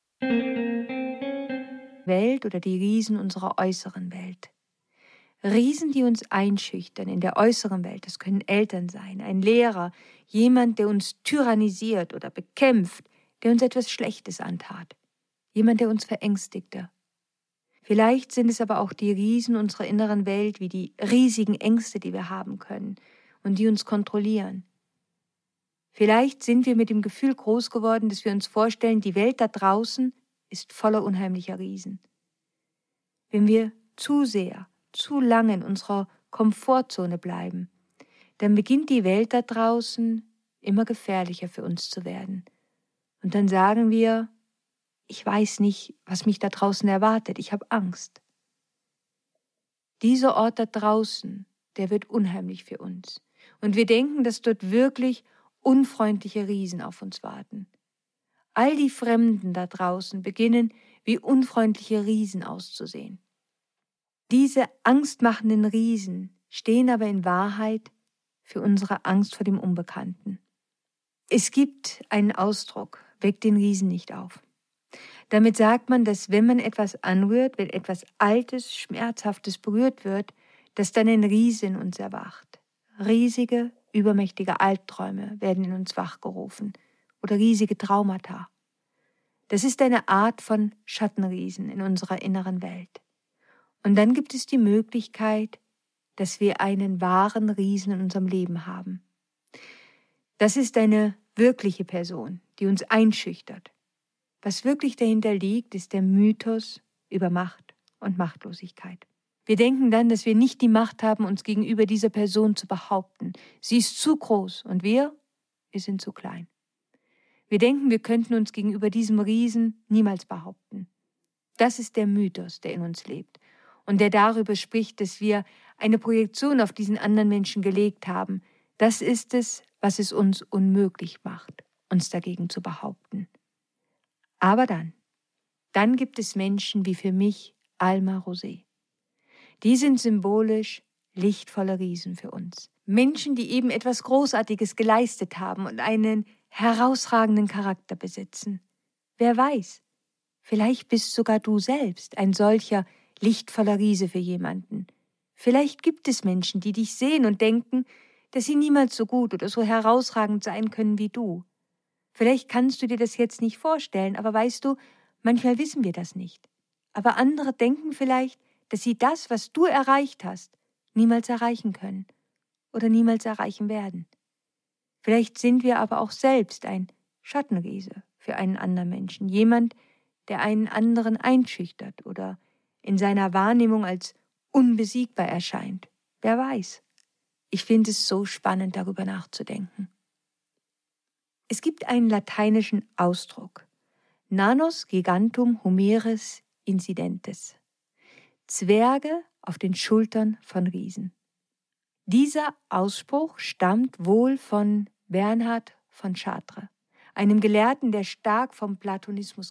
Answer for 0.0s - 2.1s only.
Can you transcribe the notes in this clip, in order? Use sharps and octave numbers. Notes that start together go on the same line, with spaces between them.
C4
A#3
C4
A#3
C4
C#4
C4